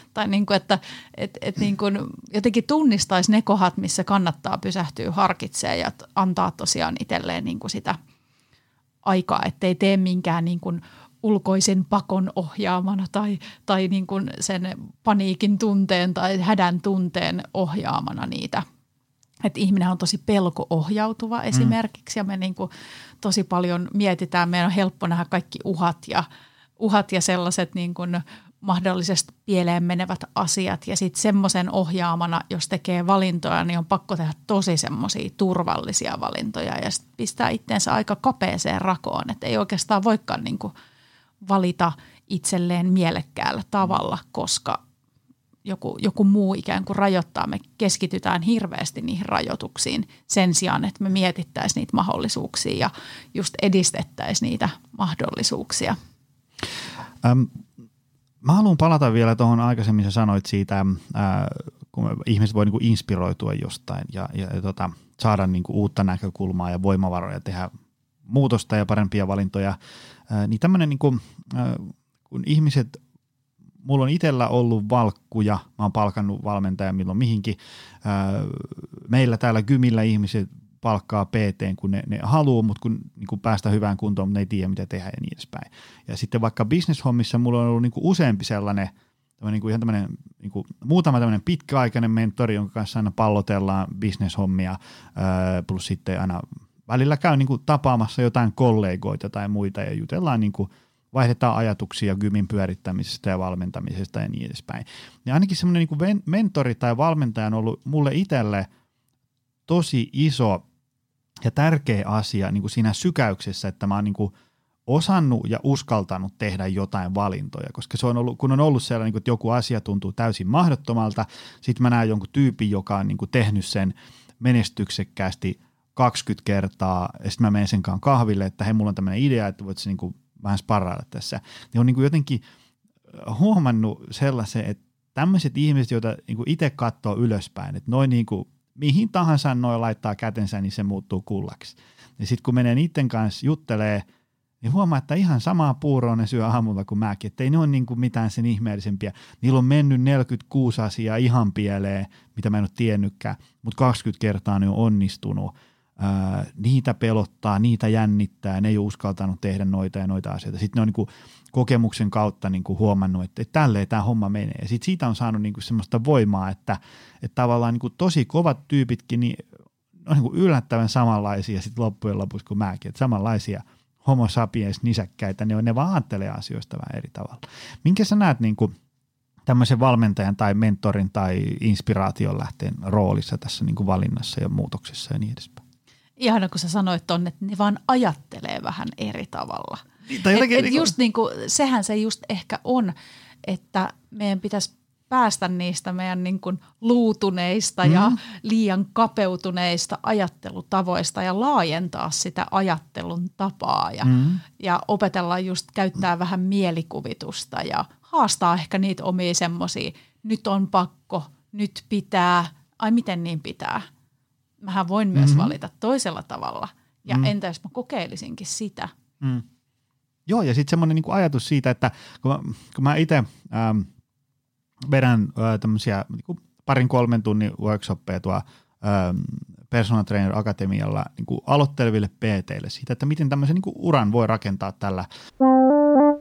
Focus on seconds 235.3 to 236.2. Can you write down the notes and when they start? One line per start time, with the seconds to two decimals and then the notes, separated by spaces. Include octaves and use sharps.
235.40 C4
235.70 D4
235.95 C4
236.00 D4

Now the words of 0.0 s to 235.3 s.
tai niin kuin, että et, et niin kuin jotenkin tunnistaisi ne kohdat, missä kannattaa pysähtyä harkitsemaan ja antaa tosiaan itselleen niin kuin sitä aikaa, ettei tee minkään niin kuin ulkoisen pakon ohjaamana tai, tai niin kuin sen paniikin tunteen tai hädän tunteen ohjaamana niitä. Että ihminen on tosi pelko-ohjautuva mm. esimerkiksi ja me niin kuin tosi paljon mietitään, meidän on helppo nähdä kaikki uhat ja, uhat ja sellaiset niin kuin mahdollisesti pieleen menevät asiat ja sitten semmoisen ohjaamana, jos tekee valintoja, niin on pakko tehdä tosi semmoisia turvallisia valintoja ja sitten pistää itteensä aika kapeeseen rakoon, että ei oikeastaan voikaan niin kuin– valita itselleen mielekkäällä tavalla, koska joku, joku muu ikään kuin rajoittaa. Me keskitytään hirveästi niihin rajoituksiin sen sijaan, että me mietittäisiin niitä mahdollisuuksia ja just edistettäisiin niitä mahdollisuuksia. Äm, mä haluan palata vielä tuohon aikaisemmin, sä sanoit siitä, ää, kun ihmiset voi niinku inspiroitua jostain ja, ja, ja tota, saada niinku uutta näkökulmaa ja voimavaroja tehdä muutosta ja parempia valintoja niin tämmöinen niin kuin, kun ihmiset, mulla on itsellä ollut valkkuja, mä oon palkannut valmentaja milloin mihinkin, meillä täällä Kymillä ihmiset palkkaa PT, kun ne, ne haluaa, mutta kun niin kuin päästä hyvään kuntoon, mutta ne ei tiedä, mitä tehdä ja niin edespäin. Ja sitten vaikka business-hommissa mulla on ollut niin kuin useampi sellainen, niin kuin ihan tämmöinen, niin kuin, muutama tämmöinen pitkäaikainen mentori, jonka kanssa aina pallotellaan business-hommia, plus sitten aina välillä käy niin kuin tapaamassa jotain kollegoita tai muita ja jutellaan niin kuin, vaihdetaan ajatuksia gymin pyörittämisestä ja valmentamisesta ja niin edespäin. Ja ainakin semmoinen niin mentori tai valmentaja on ollut mulle itselle tosi iso ja tärkeä asia niin kuin siinä sykäyksessä, että mä oon niin kuin osannut ja uskaltanut tehdä jotain valintoja, koska se on ollut, kun on ollut sellainen, niin että joku asia tuntuu täysin mahdottomalta, sitten mä näen jonkun tyypin, joka on niin kuin tehnyt sen menestyksekkäästi– 20 kertaa, ja sitten mä menen senkaan kahville, että hei, mulla on tämmöinen idea, että voit niin vähän sparrailla tässä. Niin on niin kuin jotenkin äh, huomannut sellaisen, että tämmöiset ihmiset, joita niin itse katsoo ylöspäin, että noin niin kuin, mihin tahansa noin laittaa kätensä, niin se muuttuu kullaksi. Ja sitten kun menee niiden kanssa juttelee, niin huomaa, että ihan samaa puuroa ne syö aamulla kuin mäkin, että ei ne ole niin kuin mitään sen ihmeellisempiä. Niillä on mennyt 46 asiaa ihan pieleen, mitä mä en ole tiennytkään, mutta 20 kertaa ne on onnistunut ää, niitä pelottaa, niitä jännittää, ne ei ole uskaltanut tehdä noita ja noita asioita. Sitten ne on niin kuin kokemuksen kautta niin kuin huomannut, että, että tälleen tämä homma menee. Ja sitten siitä on saanut niin kuin semmoista voimaa, että, että tavallaan niin kuin tosi kovat tyypitkin niin on niin kuin yllättävän samanlaisia sitten loppujen lopuksi kuin mäkin, että samanlaisia homo sapiens nisäkkäitä, ne, on, ne vaan ajattelee asioista vähän eri tavalla. Minkä sä näet niin kuin tämmöisen valmentajan tai mentorin tai inspiraation lähteen roolissa tässä niin kuin valinnassa ja muutoksessa ja niin edespäin? Ihana, kun sä sanoit ton, että ne vaan ajattelee vähän eri tavalla. Tai et, et just niin kuin, sehän se just ehkä on, että meidän pitäisi päästä niistä meidän niin kuin luutuneista mm. ja liian kapeutuneista ajattelutavoista ja laajentaa sitä ajattelun tapaa ja, mm. ja opetella just käyttää vähän mielikuvitusta ja haastaa ehkä niitä omia semmoisia, nyt on pakko, nyt pitää, ai miten niin pitää. Mähän voin myös mm-hmm. valita toisella tavalla ja mm. entä jos mä kokeilisinkin sitä. Mm. Joo ja sitten semmoinen niinku ajatus siitä, että kun mä, kun mä itse ähm, vedän äh, tämmöisiä niin parin kolmen tunnin workshoppeja tuo ähm, Personal Trainer Akatemialla niin aloitteleville PTille siitä, että miten tämmöisen niin uran voi rakentaa tällä